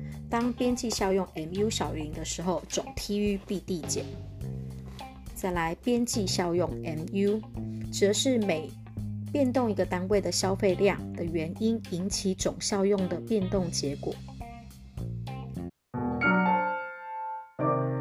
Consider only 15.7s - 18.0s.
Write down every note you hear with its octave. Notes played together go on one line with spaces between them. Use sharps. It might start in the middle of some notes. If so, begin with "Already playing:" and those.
E1 B2
F#3 D4 F6 C#7
C5 A5
C3 D#3 D5 D6